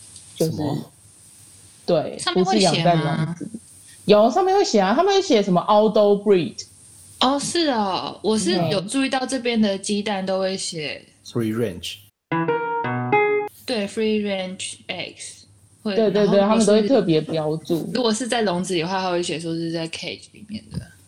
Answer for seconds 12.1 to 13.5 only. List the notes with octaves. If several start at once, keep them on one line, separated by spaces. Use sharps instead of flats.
E3
A#4
B2
G#4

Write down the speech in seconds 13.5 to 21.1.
对，free range eggs。对对对，他们都会特别标注。如果是在笼子里的话，他会写说是在 cage 里面的。